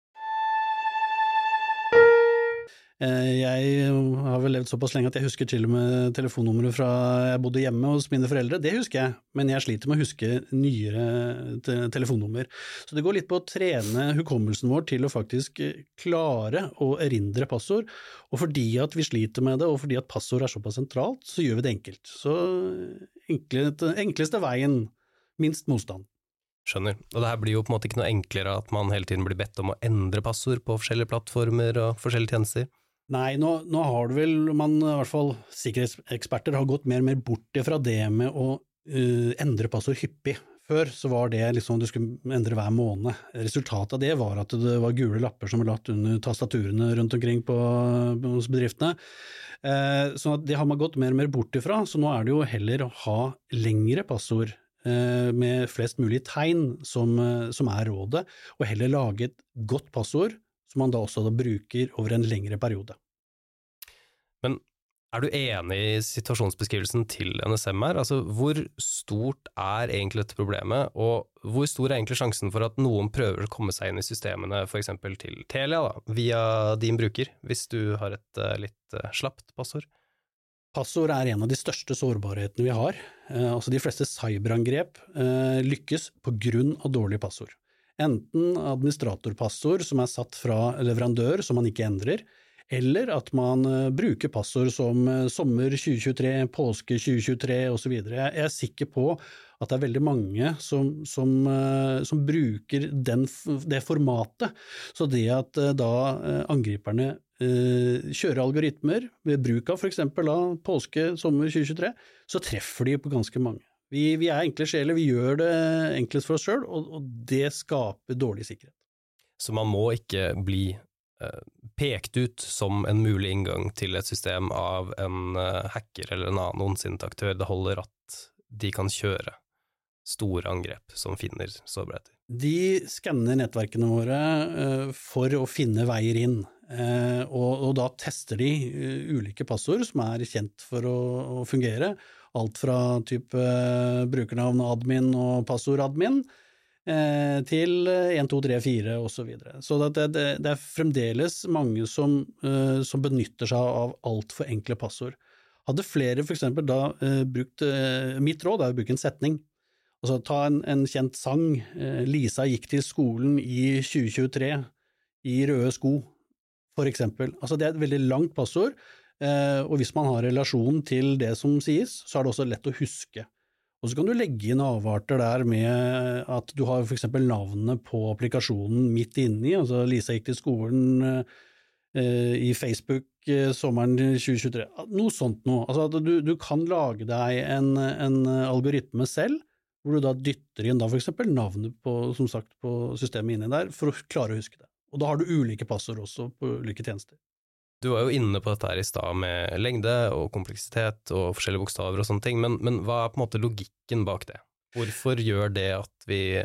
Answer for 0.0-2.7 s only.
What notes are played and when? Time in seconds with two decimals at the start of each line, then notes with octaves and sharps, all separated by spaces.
0.20 A5
1.92 A#4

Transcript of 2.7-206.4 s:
Eh, jeg har vel levd såpass lenge at jeg husker til og med telefonnummeret fra jeg bodde hjemme hos mine foreldre, det husker jeg, men jeg sliter med å huske nyere telefonnummer. Så det går litt på å trene hukommelsen vår til å faktisk klare å erindre passord, og fordi at vi sliter med det, og fordi at passord er såpass sentralt, så gjør vi det enkelt. Så enkleste, enkleste veien, minst motstand. Skjønner. Og det her blir jo på en måte ikke noe enklere at man hele tiden blir bedt om å endre passord på forskjellige plattformer og forskjellige tjenester? Nei, nå, nå, har du vel man, i hvert fall sikkerhetseksperter, har gått mer og mer bort fra det med å uh, endre passord hyppig. Før så var det liksom du skulle endre hver måned. Resultatet av det var at det var gule lapper som ble latt under tastaturene rundt omkring på, hos bedriftene. Uh, så det har man gått mer og mer bort ifra, så nå er det jo heller å ha lengre passord uh, med flest mulig tegn som, som er rådet, og heller lage et godt passord som man da også da bruker over en lengre periode. Men er du enig i situasjonsbeskrivelsen til NSM her? Altså, hvor stort er egentlig dette problemet, og hvor stor er egentlig sjansen for at noen prøver å komme seg inn i systemene, f.eks. til Telia, da, via din bruker, hvis du har et uh, litt uh, slapt passord? Passord er en av de største sårbarhetene vi har. Uh, altså De fleste cyberangrep lykkes på grunn av dårlige passord. Enten administratorpassord som er satt fra leverandør som man ikke endrer, eller at man eh, bruker passord som eh, sommer 2023, påske 2023 osv. Jeg er sikker på at det er veldig mange som, som, eh, som bruker den, det formatet. Så det at da angriperne kjører algoritmer ved bruk av f.eks. påske, sommer 2023, så treffer de på ganske mange. Vi, vi, er enkle sjeler, vi gjør det enklest for oss sjøl, og, og, det skaper dårlig sikkerhet. Så man må ikke bli eh, pekt ut som en mulig inngang til et system av en eh, hacker eller en annen ondsint aktør. Det holder at de kan kjøre store angrep som finner sårbarheter. De skanner nettverkene våre eh, for å finne veier inn. Eh, og, og, da tester de uh, ulike passord som er kjent for å, å fungere. Alt fra type uh, brukernavn admin og passord admin til 1, 2, 3, 4 osv. Så, videre. så det, det, det, er fremdeles mange som, som benytter seg av altfor enkle passord. Hadde flere f.eks. da brukt Mitt råd er å bruke en setning. Altså ta en, en kjent sang. Lisa gikk til skolen i 2023 i røde sko for eksempel. Altså det er et veldig langt passord, eh, og hvis man har relasjon til det som sies, så er det også lett å huske. Og så kan du legge inn avarter der med at du har for eksempel navnet på applikasjonen midt inni, altså Lisa gikk til skolen eh, i Facebook eh, sommeren 2023, noe sånt noe. Altså at du, du kan lage deg en, en, algoritme selv, hvor du da dytter inn da for navnet på, som sagt, på systemet inni der, for å klare å huske det. Og da har du ulike passord også på ulike tjenester. Du var jo inne på dette her i stad med lengde og kompleksitet og forskjellige bokstaver og sånne ting, men, men, hva er på en måte logikken bak det? Hvorfor gjør det at vi